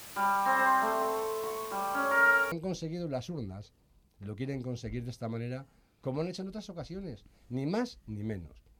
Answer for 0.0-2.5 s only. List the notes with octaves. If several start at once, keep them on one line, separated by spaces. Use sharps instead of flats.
G3
C4
C5
A3
C#6
C#6
G3
C#4
A#4